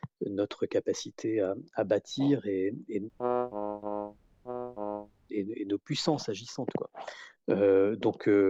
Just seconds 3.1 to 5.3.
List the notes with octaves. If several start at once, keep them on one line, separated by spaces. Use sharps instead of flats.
B2
G#2
G#2
B2
G#2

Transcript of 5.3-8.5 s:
nos puissances agissantes. Quoi. donc,